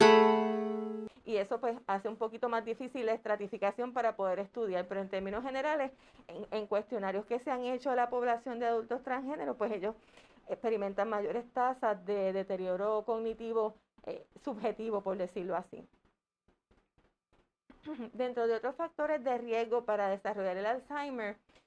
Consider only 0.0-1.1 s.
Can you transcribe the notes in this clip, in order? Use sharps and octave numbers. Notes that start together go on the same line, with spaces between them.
A3 G#4 F#5 B5